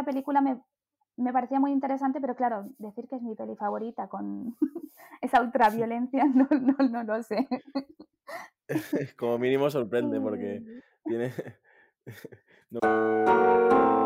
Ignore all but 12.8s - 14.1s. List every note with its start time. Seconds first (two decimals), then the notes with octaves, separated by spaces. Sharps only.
12.82 A2 F#5
13.26 F#3 A#3 A#4
13.70 A2 C4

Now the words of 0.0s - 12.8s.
película me, parecía muy interesante, pero claro, decir que es mi peli favorita con esa ultraviolencia, no, no, no lo sé. Como mínimo sorprende porque tiene... no